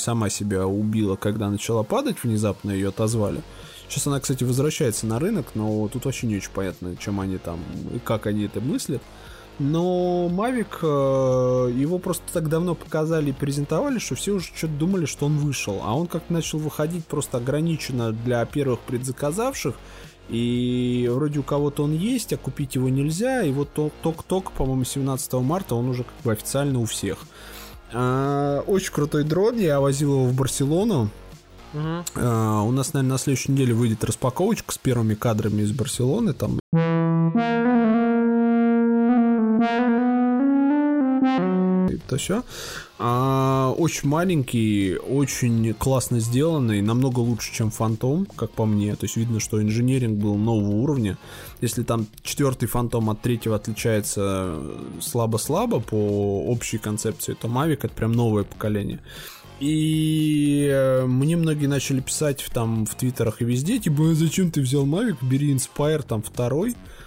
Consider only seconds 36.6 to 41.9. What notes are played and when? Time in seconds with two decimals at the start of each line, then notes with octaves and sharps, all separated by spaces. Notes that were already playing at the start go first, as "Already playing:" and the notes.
36.73 E3
37.35 A#3
37.65 B3
37.75 A#3
37.84 A3
37.94 A#3
39.09 B3
39.17 A#3
39.38 A3
39.59 A#3
39.79 B3
39.89 A#3
39.98 B3
40.40 C#4
40.70 D4
41.01 C4
41.22 C4
41.38 F3
41.42 F#3